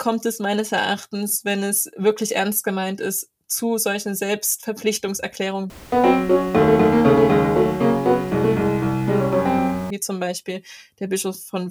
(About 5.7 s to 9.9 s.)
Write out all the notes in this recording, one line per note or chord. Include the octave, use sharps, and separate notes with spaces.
B3
F#3 C4
F#3 C#4
D#2 A3
A3
D#2 A3
A#3
C#3 A3
A3
D#2 G#3
G#3
F#3 A3
C#3 A#3
F#3 B3
C2 G#3
A3
C2 G#3
C2
G3 G#3
C#4
F#2 C#4
C4
F#2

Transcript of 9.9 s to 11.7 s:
wie zum Beispiel der Bischof von